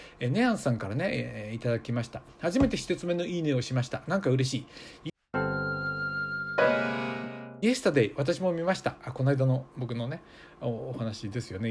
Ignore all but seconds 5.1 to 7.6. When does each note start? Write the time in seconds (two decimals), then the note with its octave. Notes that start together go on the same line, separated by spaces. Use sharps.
5.34 G1 C4 A4 F6
6.58 C3 G#3 A#3 B4 C#5 D#5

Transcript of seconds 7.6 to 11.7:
イエスタデイ、私も見ました。あ、この間の僕のね、お話ですよね。